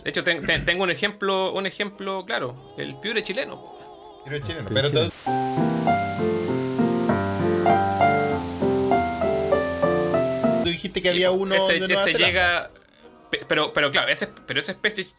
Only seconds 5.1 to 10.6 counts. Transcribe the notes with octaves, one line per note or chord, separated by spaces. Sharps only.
C3 G5
E3 A#3
G2 F5
F3 A3
C3
F3 A#3
G2
F3 A3
F5
G2 G5
D3 A3 F5
F2
C3 G3
E2 F5
D3 G3 E5
F2 D5
D3 F3 D5
C3 E5
F3 A#3 E5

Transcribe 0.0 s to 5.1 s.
De hecho, ten- ten- tengo un ejemplo, un ejemplo claro. El piure chileno. Pero, chileno. Pero tú, chileno.